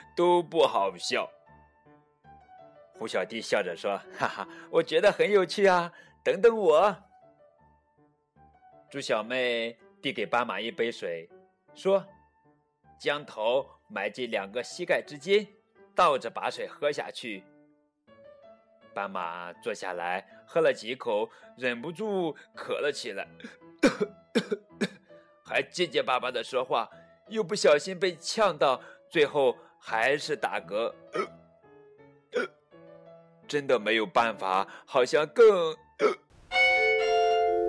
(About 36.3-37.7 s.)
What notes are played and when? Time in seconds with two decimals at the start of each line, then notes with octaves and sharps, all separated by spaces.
36.52 C5 F#5
36.70 F#4
36.76 A4
36.99 A4 F5
37.23 F#4
37.46 F4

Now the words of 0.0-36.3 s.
都不好笑。”胡小弟笑着说：“哈哈，我觉得很有趣啊！等等我。”猪小妹递给斑马一杯水。说：“将头埋进两个膝盖之间，倒着把水喝下去。”斑马坐下来喝了几口，忍不住咳了起来，还结结巴巴的说话，又不小心被呛到，最后还是打嗝。真的没有办法，好像更